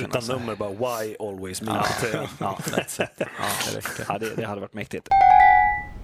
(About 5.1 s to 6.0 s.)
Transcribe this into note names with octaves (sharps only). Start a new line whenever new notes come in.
G5
F#5
G#5
B6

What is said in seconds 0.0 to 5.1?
Utan alltså. nummer, bara why always me. Ja, ja, ja, det, det, det hade varit mäktigt.